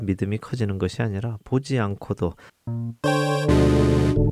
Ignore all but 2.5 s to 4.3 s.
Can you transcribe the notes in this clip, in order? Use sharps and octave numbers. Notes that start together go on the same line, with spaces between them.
A#2
D3 D4 C5 C#5 G5
D2 B2 F3 G#3 D4 F#4
D#1 G#2 D3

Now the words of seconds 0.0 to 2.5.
믿음이 커지는 것이 아니라 보지 않고도